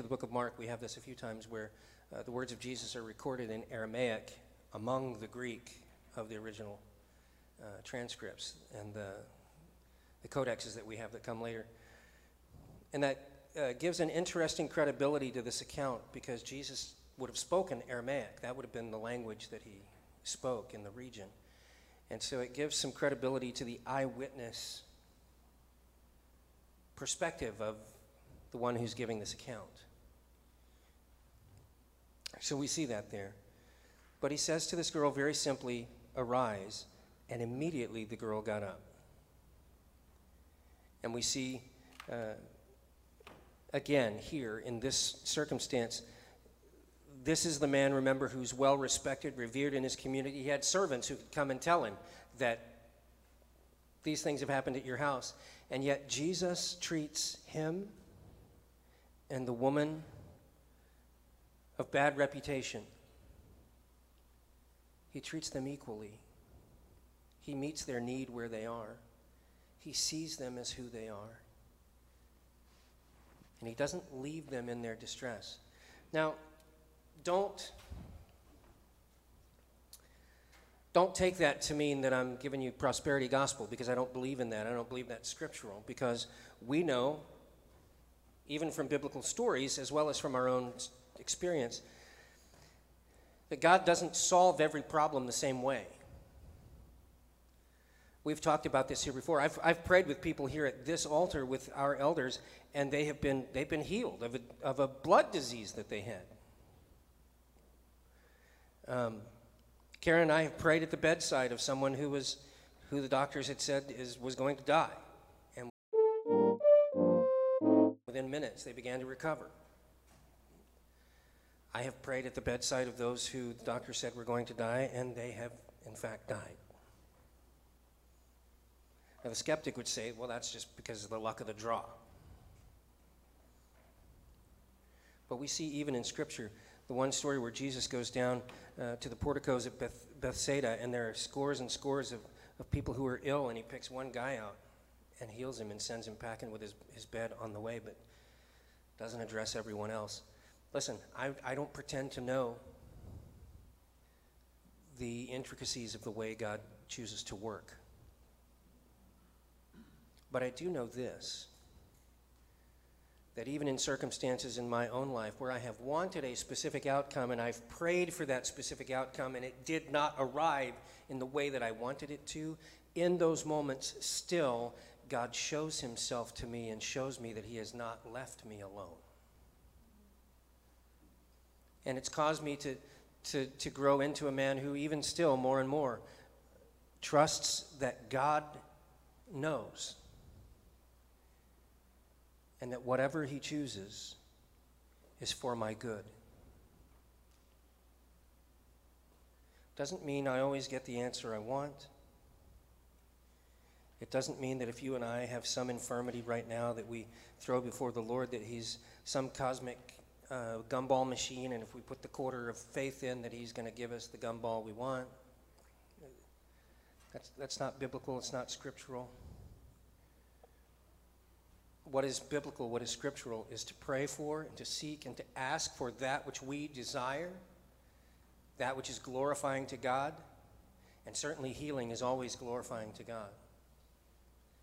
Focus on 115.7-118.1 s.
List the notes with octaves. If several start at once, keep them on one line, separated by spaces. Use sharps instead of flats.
A4
A2 G3 A#3 D4 A#4
D5
G2 F3 A#3 D4 C5
A2 A3 C4 D#4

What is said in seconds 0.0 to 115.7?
the book of Mark. We have this a few times where uh, the words of Jesus are recorded in Aramaic among the Greek of the original uh, transcripts and the, the codexes that we have that come later. And that uh, gives an interesting credibility to this account because Jesus would have spoken Aramaic. That would have been the language that he spoke in the region. And so it gives some credibility to the eyewitness perspective of the one who's giving this account. So we see that there. But he says to this girl very simply, Arise. And immediately the girl got up. And we see, uh, again, here in this circumstance, this is the man, remember, who's well respected, revered in his community. He had servants who could come and tell him that these things have happened at your house. And yet Jesus treats him and the woman of bad reputation, he treats them equally. He meets their need where they are. He sees them as who they are. And he doesn't leave them in their distress. Now, don't don't take that to mean that I'm giving you prosperity gospel because I don't believe in that. I don't believe that's scriptural because we know, even from biblical stories as well as from our own experience, that God doesn't solve every problem the same way. We've talked about this here before. I've, I've prayed with people here at this altar with our elders, and they have been, they've been healed of a, of a blood disease that they had. Um, Karen and I have prayed at the bedside of someone who was, who the doctors had said is, was going to die, and